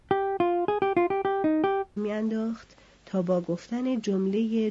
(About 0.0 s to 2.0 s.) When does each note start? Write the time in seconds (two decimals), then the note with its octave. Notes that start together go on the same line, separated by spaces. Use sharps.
0.11 G4
0.40 F4
0.68 G#4
0.82 G4
0.97 F4
1.10 G4
1.25 G4
1.44 D#4
1.64 G4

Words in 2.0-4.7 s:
میانداخت تا با گفتن جمله